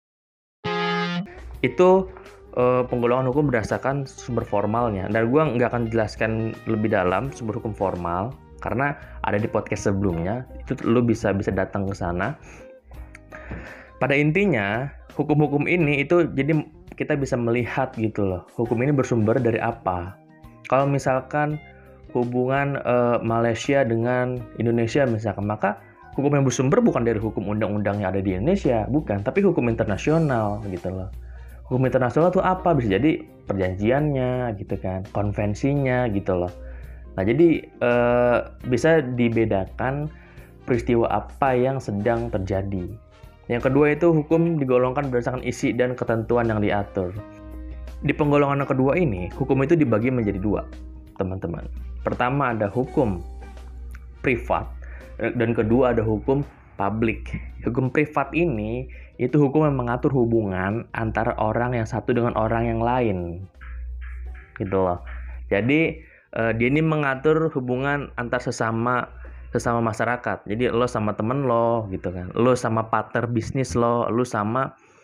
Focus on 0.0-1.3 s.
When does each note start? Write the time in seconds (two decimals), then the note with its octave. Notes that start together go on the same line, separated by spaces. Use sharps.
0.66 F3 G#4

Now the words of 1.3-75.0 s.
itu uh, penggolongan hukum berdasarkan sumber formalnya. Dan gue nggak akan jelaskan lebih dalam sumber hukum formal karena ada di podcast sebelumnya itu lo bisa bisa datang ke sana. Pada intinya hukum-hukum ini itu jadi kita bisa melihat gitu loh hukum ini bersumber dari apa. Kalau misalkan hubungan uh, Malaysia dengan Indonesia misalkan maka hukum yang bersumber bukan dari hukum undang-undang yang ada di Indonesia bukan. Tapi hukum internasional gitu loh. Hukum internasional itu apa? Bisa jadi perjanjiannya gitu kan konvensinya gitu loh Nah, jadi eh, bisa dibedakan peristiwa apa yang sedang terjadi. Yang kedua itu hukum digolongkan berdasarkan isi dan ketentuan yang diatur. Di penggolongan yang kedua ini, hukum itu dibagi menjadi dua, teman-teman. Pertama ada hukum privat dan kedua ada hukum publik. Hukum privat ini itu hukum yang mengatur hubungan antara orang yang satu dengan orang yang lain. Gitu loh. Jadi uh, dia ini mengatur hubungan antar sesama sesama masyarakat. Jadi lo sama temen lo gitu kan, lo sama partner bisnis lo, lo sama